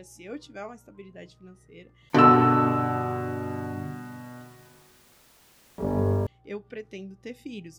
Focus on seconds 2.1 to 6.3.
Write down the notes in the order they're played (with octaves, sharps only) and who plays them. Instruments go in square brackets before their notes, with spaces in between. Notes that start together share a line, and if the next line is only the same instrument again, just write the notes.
[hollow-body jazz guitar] G2 D3 [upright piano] B2 E6
[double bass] G1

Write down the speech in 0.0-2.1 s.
Se eu tiver uma estabilidade financeira,